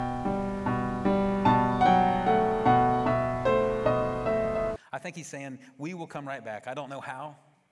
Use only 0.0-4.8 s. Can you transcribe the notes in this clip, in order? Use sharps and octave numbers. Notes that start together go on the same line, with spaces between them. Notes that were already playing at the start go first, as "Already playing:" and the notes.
Already playing: B2 G5
G3
B2
G3
B2 A5
F#5
F#3 G5
A3 F#5
B2 F#5
B2 E5
A3 C5
B2 D#5
A3 E5
E5